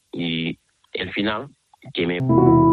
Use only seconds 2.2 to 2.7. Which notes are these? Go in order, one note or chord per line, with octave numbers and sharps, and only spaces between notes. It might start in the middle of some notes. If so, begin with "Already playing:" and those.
Already playing: C3
E1 E4
F#4
E2 E4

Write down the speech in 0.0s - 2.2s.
y el final que me